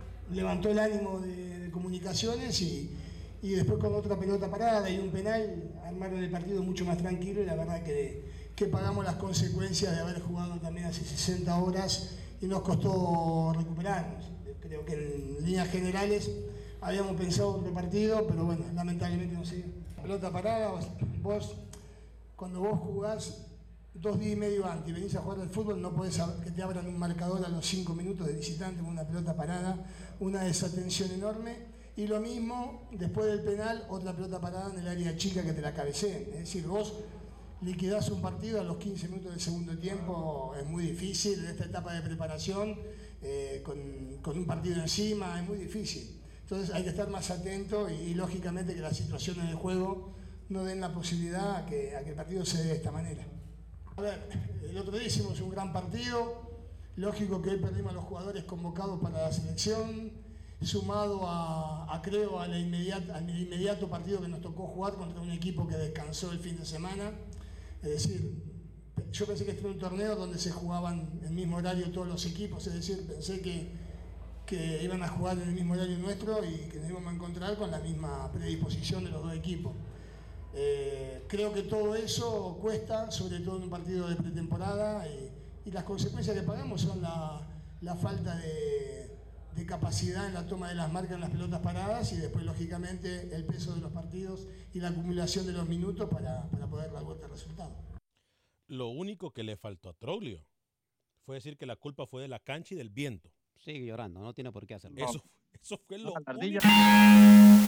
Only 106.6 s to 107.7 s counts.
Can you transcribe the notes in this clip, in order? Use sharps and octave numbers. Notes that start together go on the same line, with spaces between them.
G#3 A#5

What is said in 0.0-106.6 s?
levantó el ánimo de, de comunicaciones y, y después con otra pelota parada y un penal armaron el partido mucho más tranquilo y la verdad que, que pagamos las consecuencias de haber jugado también hace 60 horas y nos costó recuperarnos. Creo que en líneas generales habíamos pensado otro partido, pero bueno, lamentablemente no se. Pelota parada, vos, cuando vos jugás dos días y medio antes y venís a jugar al fútbol, no podés que te abran un marcador a los cinco minutos de visitante con una pelota parada, una desatención enorme. Y lo mismo, después del penal, otra pelota parada en el área chica que te la cabeceen. Es decir, vos liquidás un partido a los 15 minutos del segundo tiempo, es muy difícil en esta etapa de preparación, eh, con, un partido encima, es muy difícil. Entonces hay que estar más atento y, y, lógicamente que las situaciones de juego no den la posibilidad a que, a que el partido se dé de esta manera. A ver, el otro día hicimos un gran partido, lógico que hoy perdimos a los jugadores convocados para la selección, sumado a, a creo a la inmediata, al inmediato partido que nos tocó jugar contra un equipo que descansó el fin de semana. Es decir, yo pensé que este era un torneo donde se jugaban en el mismo horario todos los equipos, es decir, pensé que, que iban a jugar en el mismo horario nuestro y que nos íbamos a encontrar con la misma predisposición de los dos equipos. Eh, creo que todo eso cuesta, sobre todo en un partido de pretemporada, y, y las consecuencias que pagamos son la, la falta de, de, capacidad en la toma de las marcas en las pelotas paradas y después, lógicamente, el peso de los partidos y la acumulación de los minutos para, para poder dar vuelta al resultado. Lo único que le faltó a Troglio fue decir que la culpa fue de la cancha y del viento. Sigue llorando, no tiene por qué hacerlo. Eso, eso fue lo no, único.